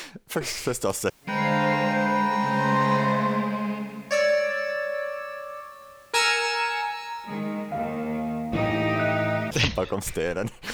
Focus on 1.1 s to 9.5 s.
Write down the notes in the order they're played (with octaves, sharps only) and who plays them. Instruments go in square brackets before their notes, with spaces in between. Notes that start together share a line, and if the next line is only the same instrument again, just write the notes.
[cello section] D3 C5 F5 [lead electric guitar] G#3 [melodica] B4 G5 A#5
[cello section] C#3 A3 [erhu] C5
[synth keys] C#5 D5 E6
A#4 G#5 A#5 E6 C#7 E7
[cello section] D#3 G#3
[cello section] D#2 D#3 [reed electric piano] F5
[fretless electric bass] A2 E3 [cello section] D#4 G4 D#5
[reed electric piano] E5 F#6